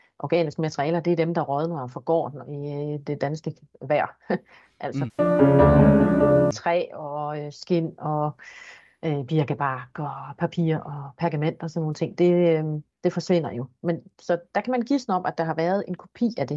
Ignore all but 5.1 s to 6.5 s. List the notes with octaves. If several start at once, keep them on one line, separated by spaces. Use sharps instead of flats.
F3 D4
C#3 C#4
D2 D4
G#3 C#4
F3 D4
C#3 D4